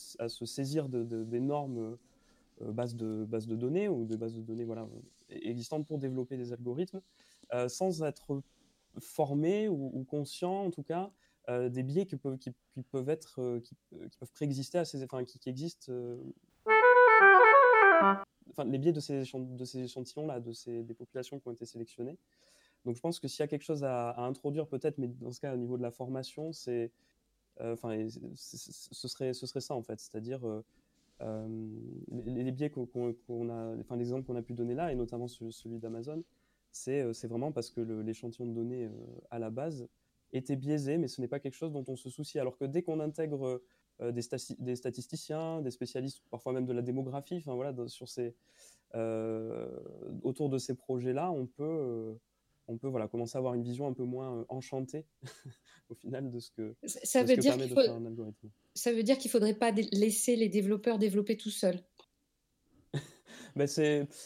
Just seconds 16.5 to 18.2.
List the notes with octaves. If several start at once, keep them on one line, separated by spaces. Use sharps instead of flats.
A4
B4
B4
A4
G4
F#4
B4
A4
C#5
B4
A4
G4
E4
G3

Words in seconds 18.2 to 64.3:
enfin, les biais de ces, de ces échantillons-là, de ces, des populations qui ont été sélectionnées. Donc je pense que s'il y a quelque chose à, à introduire peut-être, mais dans ce cas au niveau de la formation, c'est, enfin, ce serait, ce serait ça en fait, c'est-à-dire euh, les, les, biais qu'on qu a, enfin l'exemple qu'on a pu donner là, et notamment celui d'Amazon, c'est vraiment parce que l'échantillon de données euh, à la base était biaisé, mais ce n'est pas quelque chose dont on se soucie. Alors que dès qu'on intègre euh, des, stati des, statisticiens, des spécialistes, parfois même de la démographie, enfin voilà, sur ces, euh, autour de ces projets-là, on peut, euh, on peut voilà, commencer à avoir une vision un peu moins enchantée au final de ce que, ça veut ce dire de faire un algorithme. Ça veut dire qu'il ne faudrait pas laisser les développeurs développer tout seuls ben c'est